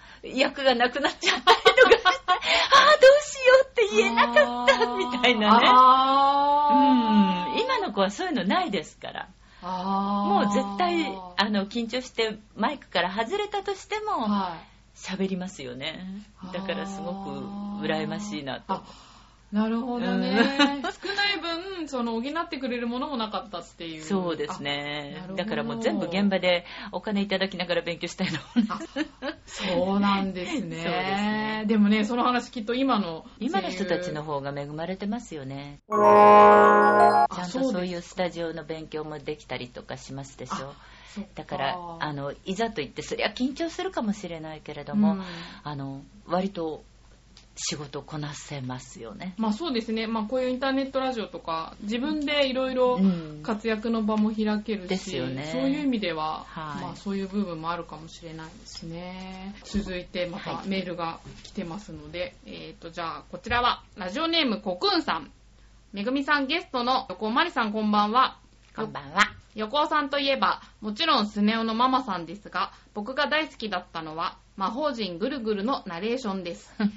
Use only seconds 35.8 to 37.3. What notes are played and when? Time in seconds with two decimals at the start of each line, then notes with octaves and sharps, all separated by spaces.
35.91 A#1 A#2 G#3 C#6
36.04 A#5
36.16 G#5
36.27 A#5
36.39 C#6
36.52 D#6
36.64 C#6
36.82 G#5
37.00 F5
37.10 G#5